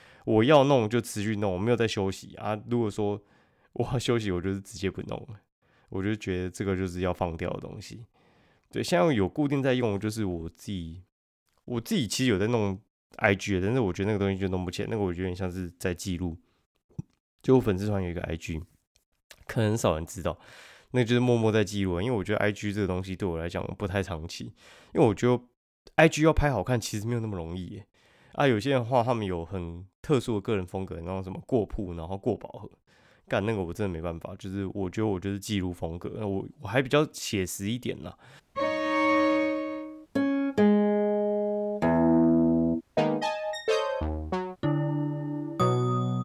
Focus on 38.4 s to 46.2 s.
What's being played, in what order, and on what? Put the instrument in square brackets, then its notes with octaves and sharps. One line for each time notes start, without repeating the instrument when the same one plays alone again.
[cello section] D#4 C#5
[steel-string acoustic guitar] C#4
G#3
E2
[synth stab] D#3 G#3 A#3 B3 D#4
D#5 G#5 A5
A#6
A4 C5 C#5 D#5 D#6 G6
D#2
F#3
[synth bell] D3 E4 [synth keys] D4
[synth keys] B2 F#3 [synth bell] D#6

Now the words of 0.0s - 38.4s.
我要弄就持续弄，我没有在休息啊。如果说我要休息，我就是直接不弄了。我就觉得这个就是要放掉的东西。对，现在有固定在用，就是我自己，我自己其实有在弄 IG，但是我觉得那个东西就弄不起来，那个我觉得有点像是在记录。就我粉丝团有一个 IG，可能很少人知道，那就是默默在记录。因为我觉得 IG 这个东西对我来讲不太长期，因为我觉得 IG 要拍好看其实没有那么容易耶。啊，有些人话他们有很特殊的个人风格，然后什么过曝，然后过饱和。干那个我真的没办法，就是我觉得我就是记录风格，我我还比较写实一点啦。